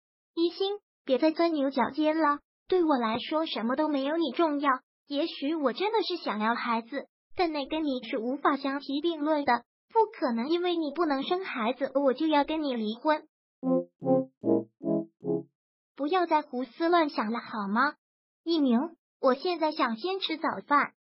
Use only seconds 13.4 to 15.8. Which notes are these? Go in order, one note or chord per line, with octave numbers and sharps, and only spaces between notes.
F3 C4 F4 C5
C#3 F3 C4
A#2 G#3 C#4 E4 A#4
E3 G#3 C#4 E4
C#3 F3 C4 E4 G#4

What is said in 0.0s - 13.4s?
一心，别再钻牛角尖了。对我来说，什么都没有你重要。也许我真的是想要孩子，但那跟你是无法相提并论的。不可能，因为你不能生孩子，我就要跟你离婚。